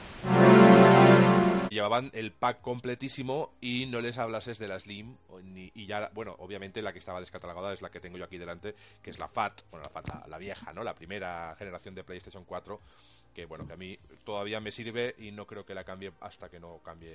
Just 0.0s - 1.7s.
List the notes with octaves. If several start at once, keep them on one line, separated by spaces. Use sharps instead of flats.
C3 F#3 G3 A3 F4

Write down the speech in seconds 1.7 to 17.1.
llevaban el pack completísimo y no les hablases de la Slim, y ya, bueno, obviamente la que estaba descatalogada es la que tengo yo aquí delante, que es la FAT, bueno, la FAT, la, vieja, ¿no? La primera generación de PlayStation 4, que bueno, que a mí todavía me sirve y no creo que la cambie hasta que no cambie